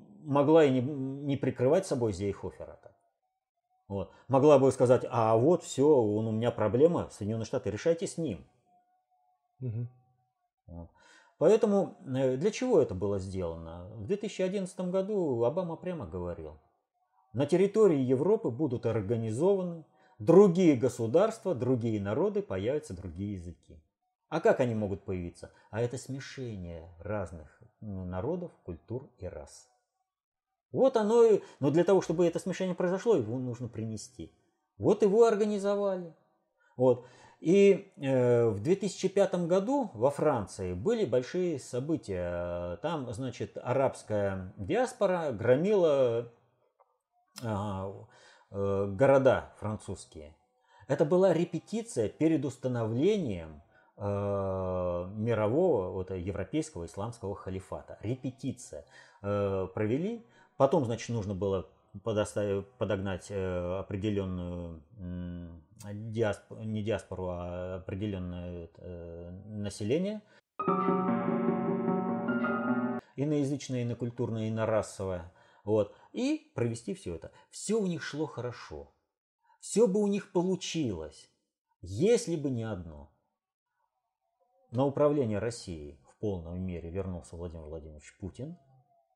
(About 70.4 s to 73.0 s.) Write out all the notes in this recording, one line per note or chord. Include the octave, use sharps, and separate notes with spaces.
D#6
F#3 D6 E6
F#3
A#2
F#3
F#3
F#3
F#3
A#2
B2 F6
G3 D#6 F6
B2